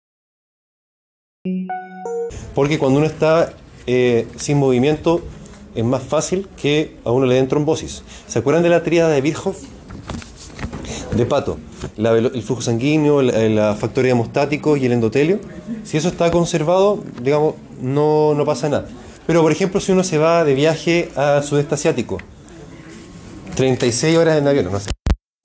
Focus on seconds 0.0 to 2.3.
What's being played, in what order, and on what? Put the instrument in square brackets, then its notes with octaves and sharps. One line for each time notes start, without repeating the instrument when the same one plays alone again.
[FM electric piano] F#3
F#5
A#4